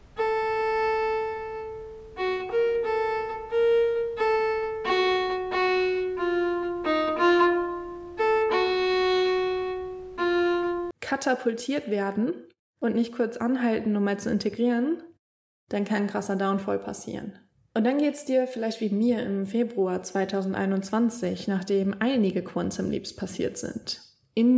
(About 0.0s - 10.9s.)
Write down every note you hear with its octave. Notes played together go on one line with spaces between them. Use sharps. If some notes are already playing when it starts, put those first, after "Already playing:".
A4
F#4
A#4
A4
A#4
A4
F#4
F#4
F4
D#4
F4
A4
F#4
F4